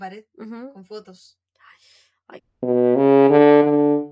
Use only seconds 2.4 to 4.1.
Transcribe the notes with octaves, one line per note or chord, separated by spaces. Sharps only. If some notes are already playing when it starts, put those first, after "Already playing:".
B2
C#3
D3
D3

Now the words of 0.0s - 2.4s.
pared con fotos Ay,